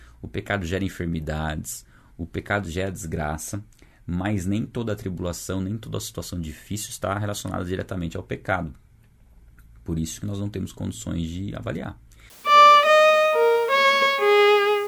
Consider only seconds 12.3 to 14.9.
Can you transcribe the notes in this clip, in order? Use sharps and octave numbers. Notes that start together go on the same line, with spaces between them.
D5
D#5
A#4
C#5
G#4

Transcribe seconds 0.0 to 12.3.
o pecado gera enfermidades, o pecado gera desgraça, mas nem toda tribulação, nem toda situação difícil está relacionada diretamente ao pecado. Por isso que nós não temos condições de avaliar.